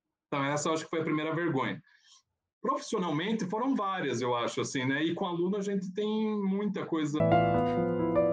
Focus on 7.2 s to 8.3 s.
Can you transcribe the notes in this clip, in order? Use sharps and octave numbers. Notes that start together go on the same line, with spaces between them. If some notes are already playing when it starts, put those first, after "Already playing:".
Already playing: A2 E3 B3 D5 E5
F4 F5
B3
F3
E4
D5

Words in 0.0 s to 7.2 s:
Então, essa eu acho que foi a primeira vergonha. Profissionalmente, foram várias, eu acho, assim, né, e com aluno a gente tem muita coisa